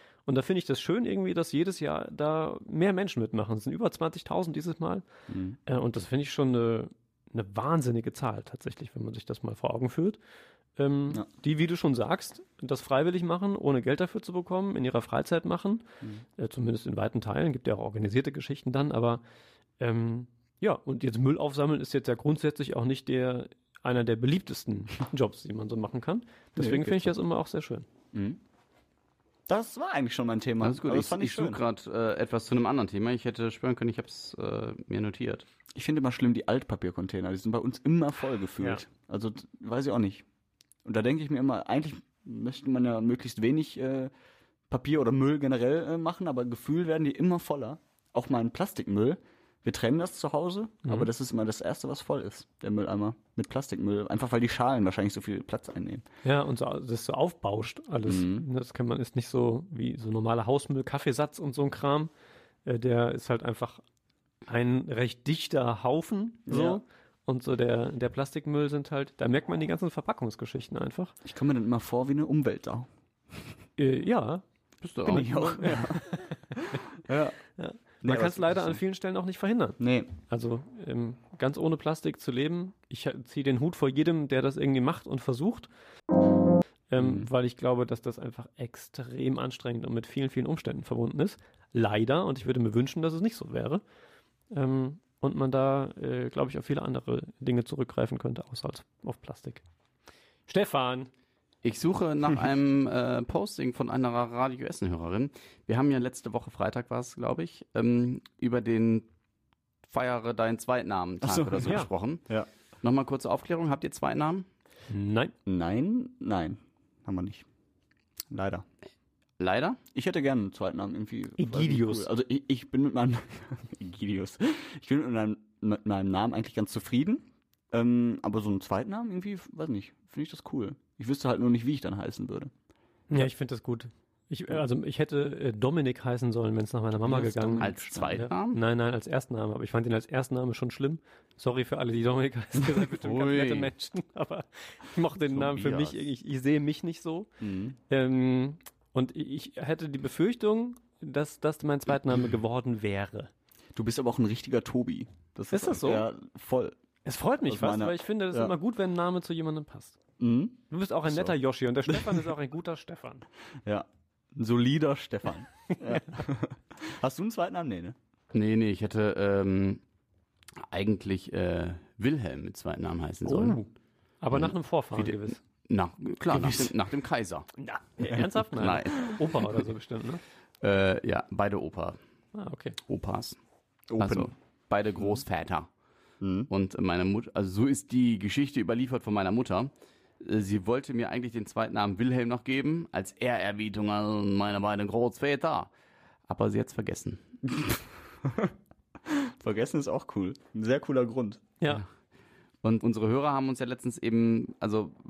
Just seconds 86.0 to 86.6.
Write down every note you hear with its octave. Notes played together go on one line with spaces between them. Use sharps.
G2 F3 C4 D#4
F3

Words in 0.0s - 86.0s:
Und da finde ich das schön irgendwie, dass jedes Jahr da mehr Menschen mitmachen. Es sind über 20.000 dieses Mal. Äh, und das finde ich schon eine, eine wahnsinnige Zahl tatsächlich, wenn man sich das mal vor Augen führt. Ähm, Ja. Die, wie du schon sagst, das freiwillig machen, ohne Geld dafür zu bekommen, in ihrer Freizeit machen, äh, zumindest in weiten Teilen, gibt ja auch organisierte Geschichten dann, aber ähm, ja, und jetzt Müll aufsammeln ist jetzt ja grundsätzlich auch nicht der einer der beliebtesten Jobs, die man so machen kann. Deswegen Nee, finde ich das immer auch sehr schön. Das war eigentlich schon mein Thema. Alles gut. Aber Ich, das fand ich ich suche gerade äh, etwas zu einem anderen Thema. Ich hätte schwören können, ich habe es äh, mir notiert. Ich finde immer schlimm die Altpapiercontainer. Die sind bei uns immer voll gefühlt. Ja. Also weiß ich auch nicht. Und da denke ich mir immer, eigentlich möchte man ja möglichst wenig äh, Papier oder Müll generell äh, machen, aber gefühlt werden die immer voller. Auch mein Plastikmüll. Wir trennen das zu Hause, Mhm. aber das ist immer das erste, was voll ist, der Mülleimer mit Plastikmüll. Einfach weil die Schalen wahrscheinlich so viel Platz einnehmen. Ja, und so, das so aufbauscht alles. Das kann man, ist nicht so wie so normaler Hausmüll, Kaffeesatz und so ein Kram. Äh, der ist halt einfach ein recht dichter Haufen, so. Ja. Und so der, der Plastikmüll sind halt, da merkt man die ganzen Verpackungsgeschichten einfach. Ich komme mir dann immer vor wie eine Umweltsau. Äh, ja, Bist du Bin auch? ich auch. Ja. ja. man Nee, kann es leider an vielen Stellen auch nicht verhindern. Nee, Also ähm, ganz ohne Plastik zu leben. Ich ziehe den Hut vor jedem, der das irgendwie macht und versucht,